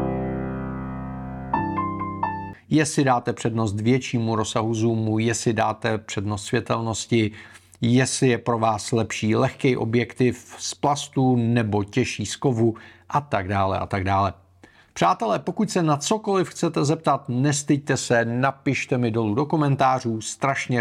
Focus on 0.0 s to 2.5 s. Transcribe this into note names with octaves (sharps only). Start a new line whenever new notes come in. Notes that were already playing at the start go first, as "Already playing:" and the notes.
Already playing: C2 C3 E3 C4
G2 E3 G3 A5
C6
C6
A5